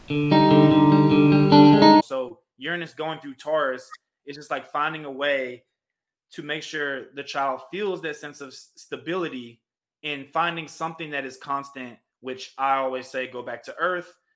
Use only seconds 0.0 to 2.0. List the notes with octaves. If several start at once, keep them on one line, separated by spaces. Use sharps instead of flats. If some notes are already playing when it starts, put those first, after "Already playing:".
D3
G3 D#4
D3
D3
G3
D3
G3
D3 D4
G#3
D#4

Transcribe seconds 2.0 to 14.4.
So Uranus going through Taurus is just like finding a way to make sure the child feels that sense of stability and finding something that is constant, which I always say go back to earth